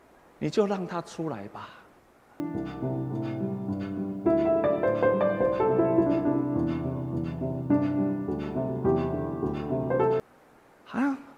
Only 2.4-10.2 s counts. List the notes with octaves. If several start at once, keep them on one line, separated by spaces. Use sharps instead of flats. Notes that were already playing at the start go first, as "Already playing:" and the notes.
Already playing: E3 D4
C2
C3
A2
G3
G2
G3
D2 E4
E5
D3
D5
A2 C5
C5
G3
D5
C2 C5
A4
C3
E4
C2 E4
D4
C3 D4
E2
C3
E2
C3
G2 D4
G3
D2
C3
E2 G4
D3
D2
C3
C5
A4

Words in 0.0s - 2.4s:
你就让他出来吧。